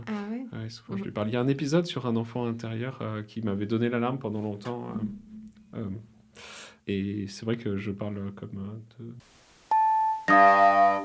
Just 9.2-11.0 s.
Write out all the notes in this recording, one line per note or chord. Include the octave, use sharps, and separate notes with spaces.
A5
G2 F5 D#6 A#6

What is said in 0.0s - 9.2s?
Ah ouais? Ouais, souvent je lui parle. Il y a un épisode sur un enfant intérieur euh, qui m'avait donné l'alarme pendant longtemps. euh, euh, Et c'est vrai que je parle comme de,